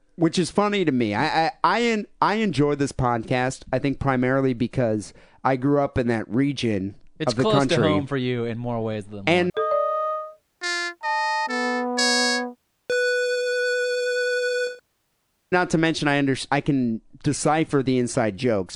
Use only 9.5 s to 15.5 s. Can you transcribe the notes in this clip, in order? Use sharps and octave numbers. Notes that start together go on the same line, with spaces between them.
A4 D#5
D5
F4
D#5 A5
B3 A4
C#5
B4 F#6